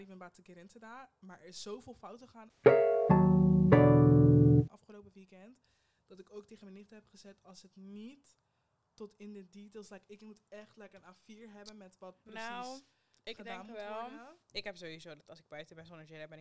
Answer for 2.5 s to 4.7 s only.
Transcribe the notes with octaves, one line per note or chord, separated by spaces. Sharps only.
G#4 A#4 C#5 D5 E5 F5
D#2 F#3 A5
E2 B2 D3 C#5 D5 B5